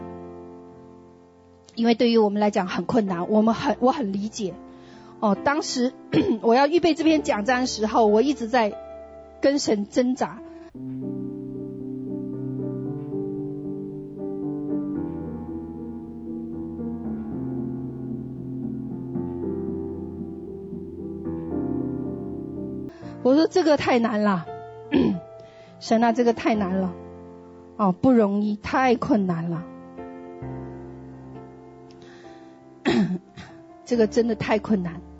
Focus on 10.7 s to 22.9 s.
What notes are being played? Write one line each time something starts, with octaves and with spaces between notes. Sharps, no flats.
C3
G3 D4
C3
G3 D4
C3
G3 D4
C3
G3 D4
D3
G3 D4 G4
D3
G3 D4 G4
D3
G3 D4 G4
D3
G3 D4 G4
E2
E3 A#3
E2
E3 A#3
E2
E3 A#3
E2
E3 A#3
D2
C3 F3
D2
C3 F3
D2
C3 F3
D2
C3 F3
F2
E3 G3
F2
E3 G3
F2
E3 G3
F2
E3 G3
E2
C3 G3 D4 F4
E2
C3 G3 D4 F4
E2
C3 G3 D4 F4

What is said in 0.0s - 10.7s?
因为对于我们来讲很困难，我们很我很理解。哦，当时我要预备这篇讲章的时候，我一直在跟神挣扎。